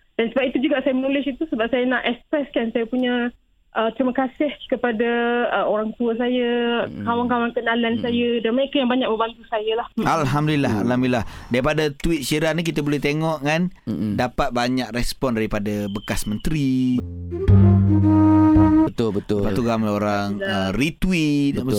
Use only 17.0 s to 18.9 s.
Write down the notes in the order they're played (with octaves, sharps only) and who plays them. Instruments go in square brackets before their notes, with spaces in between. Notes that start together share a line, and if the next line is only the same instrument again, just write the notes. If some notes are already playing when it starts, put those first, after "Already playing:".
Already playing: [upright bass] F2
[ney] F4
G4
[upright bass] G2 [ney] G#4
[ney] F4
D#4
D#4
[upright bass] G2